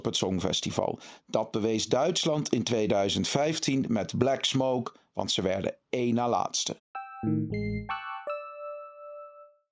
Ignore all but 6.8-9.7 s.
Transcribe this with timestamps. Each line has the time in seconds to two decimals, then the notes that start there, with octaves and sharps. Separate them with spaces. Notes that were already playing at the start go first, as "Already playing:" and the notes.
6.95 G5 E6
7.23 A2 D#3
7.50 A1 G#3 C7
7.89 G5 A5 C#6 D6 E6 F#6
8.27 D5 E6